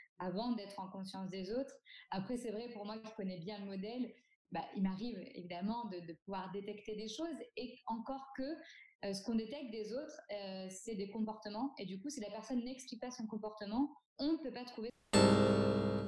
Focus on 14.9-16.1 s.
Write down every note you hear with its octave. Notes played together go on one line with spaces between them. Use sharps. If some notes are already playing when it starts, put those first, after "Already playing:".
C2 G#2 A5